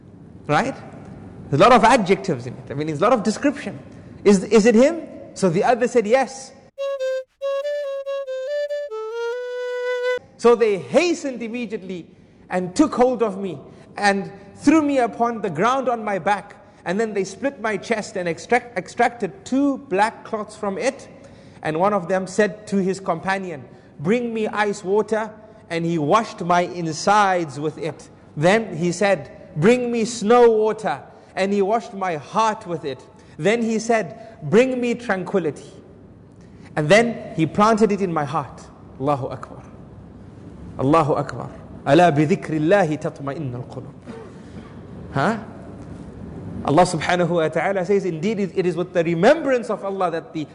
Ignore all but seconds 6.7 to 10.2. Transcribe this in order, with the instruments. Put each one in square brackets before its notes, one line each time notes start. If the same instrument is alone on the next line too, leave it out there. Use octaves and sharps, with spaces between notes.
[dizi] C#5
C5
C#5
D5
C#5
C#5
C5
D5
D5
A4
A#4
B4